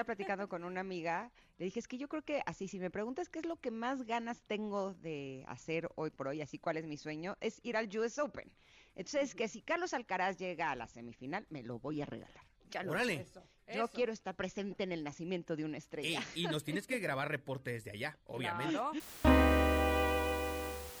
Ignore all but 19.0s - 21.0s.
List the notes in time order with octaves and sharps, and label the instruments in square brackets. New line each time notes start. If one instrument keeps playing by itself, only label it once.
[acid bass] D2 [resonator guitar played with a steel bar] C4 D#4 [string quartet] G4 B4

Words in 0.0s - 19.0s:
platicando con una amiga, le dije, es que yo creo que así, si me preguntas qué es lo que más ganas tengo de hacer hoy por hoy, así cuál es mi sueño, es ir al US Open. Entonces, que si Carlos Alcaraz llega a la semifinal, me lo voy a regalar. Ya lo Órale. Yo quiero estar presente en el nacimiento de una estrella. Y, nos tienes que grabar reporte desde allá, obviamente.